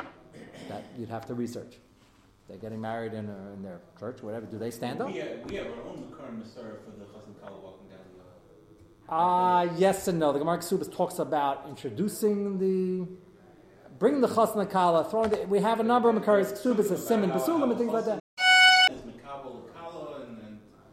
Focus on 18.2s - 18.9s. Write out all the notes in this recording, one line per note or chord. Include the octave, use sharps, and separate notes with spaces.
F#5